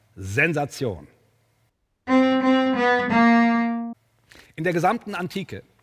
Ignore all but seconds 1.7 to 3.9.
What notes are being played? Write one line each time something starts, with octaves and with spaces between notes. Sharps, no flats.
C4
C4
B3
A#3